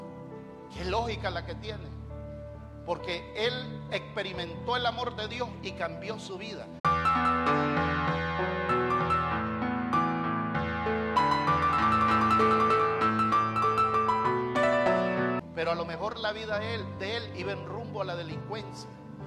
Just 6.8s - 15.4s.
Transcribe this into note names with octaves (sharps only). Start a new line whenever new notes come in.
E2 D6
E6
B3
E6
D3 D6
E2
E2
F#3
B2 E6
D6
E2
E6
A2
B3
E3 D6
A2
E2
A3
D3 B5
B5
E2 D6
D6
E6
A2 D6
E6
D6
A2 E6
D6
E6
A3 D6
E6
D6
A3 E6
D6
A2 E6
E6
A2 D6
E6
A3 D6
E6
A3 D6
B5
B2 B5
B3 D5
E5
D5
F#3 E5
B2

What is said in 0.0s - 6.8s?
Qué lógica la que tiene. Porque él experimentó el amor de Dios y cambió su vida.